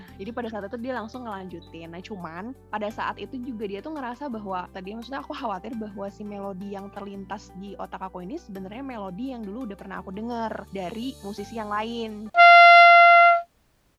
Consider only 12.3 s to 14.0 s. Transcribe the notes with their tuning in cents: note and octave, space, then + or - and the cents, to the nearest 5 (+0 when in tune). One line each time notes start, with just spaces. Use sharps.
F5 -20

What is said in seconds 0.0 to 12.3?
Jadi pada saat itu dia langsung ngelanjutin. Nah cuman pada saat itu juga dia tuh ngerasa bahwa tadi maksudnya aku khawatir bahwa si melodi yang terlintas di otak aku ini sebenarnya melodi yang dulu udah pernah aku dengar dari musisi yang lain.